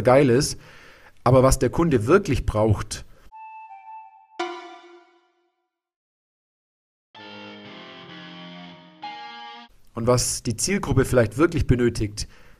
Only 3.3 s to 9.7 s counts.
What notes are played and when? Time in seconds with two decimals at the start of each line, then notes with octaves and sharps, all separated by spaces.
3.32 A5
3.69 G5
3.86 A5
4.39 F4 F#5 B5 D6
7.16 G#2 A#4 A5
7.65 C3 F3
8.09 F2 D#4
9.03 A#3 G#5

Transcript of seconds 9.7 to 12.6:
und was die Zielgruppe vielleicht wirklich benötigt,